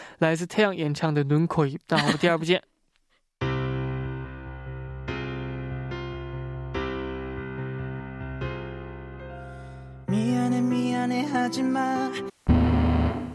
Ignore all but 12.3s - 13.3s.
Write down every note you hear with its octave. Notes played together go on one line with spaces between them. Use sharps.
D#2 A2 B3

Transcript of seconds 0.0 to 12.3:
来自太阳演唱的《轮廓》。那我们第二部见。 미안해 미안해 하지마